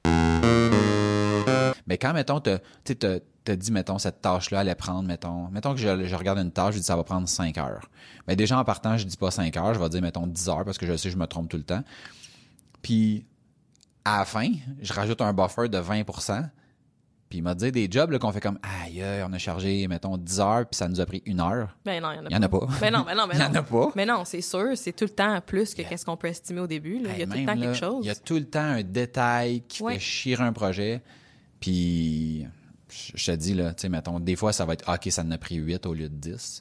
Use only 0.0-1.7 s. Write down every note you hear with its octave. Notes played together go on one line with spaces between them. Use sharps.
E2
A#2
G#2
C3